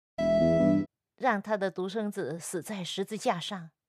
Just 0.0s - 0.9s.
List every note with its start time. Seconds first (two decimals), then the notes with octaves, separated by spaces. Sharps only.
0.19 E1 E5
0.40 E2
0.60 G2